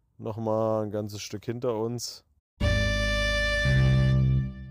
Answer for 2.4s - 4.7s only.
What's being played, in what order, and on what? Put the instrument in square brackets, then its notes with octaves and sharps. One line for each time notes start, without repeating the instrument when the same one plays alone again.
[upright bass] G#1 E2 [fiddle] D5
[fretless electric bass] C2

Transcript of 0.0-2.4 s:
nochmal ein ganzes Stück hinter uns.